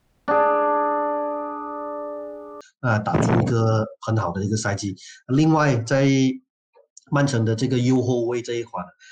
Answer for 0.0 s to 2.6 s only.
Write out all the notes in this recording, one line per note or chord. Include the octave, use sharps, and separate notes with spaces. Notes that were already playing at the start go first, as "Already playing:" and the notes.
D4 G#4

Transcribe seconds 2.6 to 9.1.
那打出一个很好的一个赛季。另外在曼城的这个右后卫这一环，